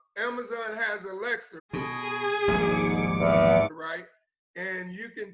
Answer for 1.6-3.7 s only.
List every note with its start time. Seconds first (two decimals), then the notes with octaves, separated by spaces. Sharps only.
1.73 B2 G#4
2.48 D#1 A#1 G#2 G#3 D6 C#7
3.20 E2